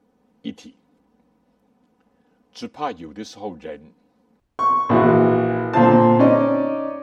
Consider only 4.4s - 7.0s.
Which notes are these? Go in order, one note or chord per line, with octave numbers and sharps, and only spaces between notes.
C#6
A#1 E3 F#4
A#2 D3 C4 F4 C5 A5
C#4 D#4 D5 D#5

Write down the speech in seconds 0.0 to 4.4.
一体。只怕有的时候，人